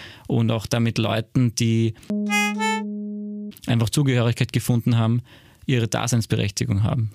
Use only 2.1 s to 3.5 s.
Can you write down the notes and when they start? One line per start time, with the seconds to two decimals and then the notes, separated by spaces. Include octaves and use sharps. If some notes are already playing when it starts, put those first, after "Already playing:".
Already playing: G#3
2.29 G#4
2.57 A4